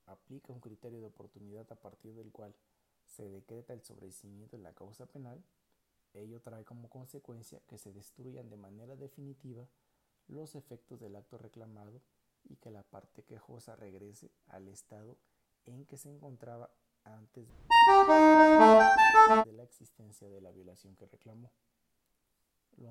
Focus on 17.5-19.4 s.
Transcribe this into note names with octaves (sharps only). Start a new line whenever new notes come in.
A#5
G4
D#4
D#4
A3
G5
A5
A4
A3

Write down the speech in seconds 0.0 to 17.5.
aplica un criterio de oportunidad a partir del cual se decreta el sobrecimiento de la causa penal, ello trae como consecuencia que se destruyan de manera definitiva los efectos del acto reclamado y que la parte quejosa regrese al estado en que se encontraba antes